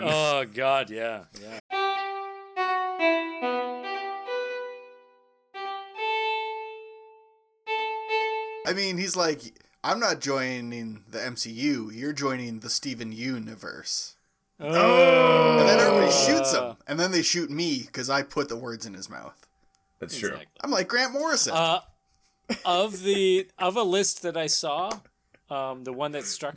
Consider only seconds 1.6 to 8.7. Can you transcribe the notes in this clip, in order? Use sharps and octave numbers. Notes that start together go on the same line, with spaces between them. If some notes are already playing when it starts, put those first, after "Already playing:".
G4
F#4
E4
B3
G4
B4
G4
A4
A4
A4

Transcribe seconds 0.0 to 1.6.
Oh God, yeah, yeah.